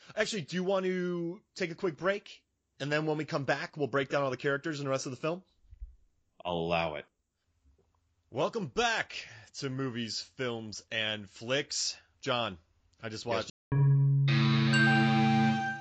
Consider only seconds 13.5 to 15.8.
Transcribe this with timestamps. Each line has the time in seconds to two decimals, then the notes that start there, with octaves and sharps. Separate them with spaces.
13.72 C#3
14.28 A2
14.73 G6 F7
14.87 G5